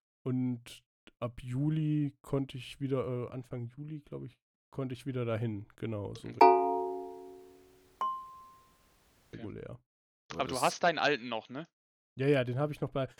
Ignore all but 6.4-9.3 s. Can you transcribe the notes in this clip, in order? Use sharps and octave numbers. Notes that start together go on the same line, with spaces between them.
C#4 F#4 A4 F5 G#5 A#5
C6